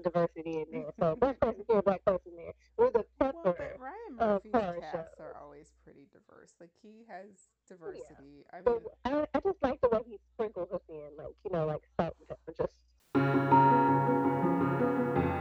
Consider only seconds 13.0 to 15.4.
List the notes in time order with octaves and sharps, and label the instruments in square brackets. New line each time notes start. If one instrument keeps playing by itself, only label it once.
[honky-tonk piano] C#3
C#3
[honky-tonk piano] C#3 [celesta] A#5
[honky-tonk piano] B3
C#3
B3
C#3
F3
C#3
B3
B3
F2